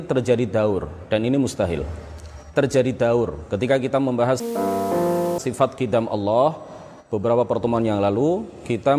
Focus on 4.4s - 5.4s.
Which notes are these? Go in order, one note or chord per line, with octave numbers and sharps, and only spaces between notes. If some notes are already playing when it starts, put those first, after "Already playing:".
Already playing: A#3
G2
F3